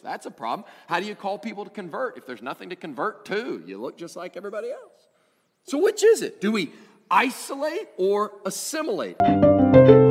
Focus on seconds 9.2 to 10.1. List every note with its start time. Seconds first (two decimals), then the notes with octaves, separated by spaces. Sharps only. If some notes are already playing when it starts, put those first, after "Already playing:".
Already playing: G3 F5
9.28 G2
9.42 G2 D5
9.58 C4
9.73 C3 C5
9.88 C4 A4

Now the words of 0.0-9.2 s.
That's a problem. How do you call people to convert if there's nothing to convert to? You look just like everybody else. So which is it? Do we isolate or assimilate?